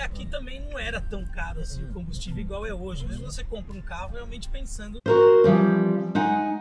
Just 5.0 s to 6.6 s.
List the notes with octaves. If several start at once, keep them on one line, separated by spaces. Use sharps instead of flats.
F#4 A#4 C5
E3 F3 G3 C4
G#3 D#4 F#5 G#5